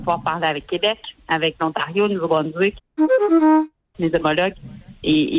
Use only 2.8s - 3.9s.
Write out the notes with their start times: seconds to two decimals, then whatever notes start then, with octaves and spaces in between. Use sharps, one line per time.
2.98 D#4
3.08 C5
3.19 G#4
3.29 E4
3.40 D#4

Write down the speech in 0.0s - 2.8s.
pouvoir parler avec Québec, avec l'Ontario, le Nouveau-Brunswick,